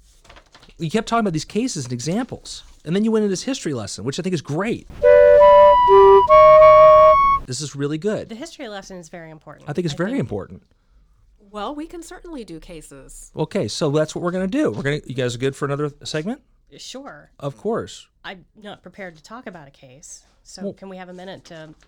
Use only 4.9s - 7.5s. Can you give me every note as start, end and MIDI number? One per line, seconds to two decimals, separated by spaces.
5.03 5.36 71
5.03 5.72 74
5.40 6.25 83
5.89 6.18 67
6.29 7.12 75
6.29 6.59 85
6.60 7.35 85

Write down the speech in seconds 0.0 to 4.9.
You kept talking about these cases and examples, and then you went into this history lesson, which I think is great.